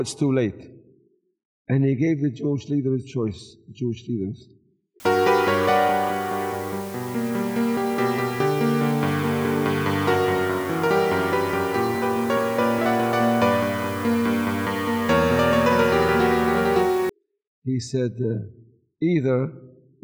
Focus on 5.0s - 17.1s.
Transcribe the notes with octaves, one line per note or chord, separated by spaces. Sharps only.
G2 F#4 A#4
G2 G4 B4
G2 A#4 C#5
G2 D5 F#5
G2
G2
G2
G2
G3
B2
A#3
G3
A#3
A#3 G4
B2 G4
B2 G4
D3 G4
A#3
D3
G2
A#3
D3
G2
G2
F#2 F#4 A#4
F#2
F#2
E3
A#4
G3 G4
F#2
F#2 G4 B4
F#2 G4
A#2 G4
A#2
G4 B4
A#3
A#4 C#5
A#3
A#2 B4 D5
A#2 E5
D5 F#5
A#2
D5 F#5
A#3
G2 B4 D5
G2
G2
A#3
G2
G2
G2
A#3
E2 A#4 C#5
B2
D5
A#3 C#5
B4
F#3
A#4
E2 G4
A#3 G4
F#4
A#3
G4
F#3 A#4
G4
F#3 F#4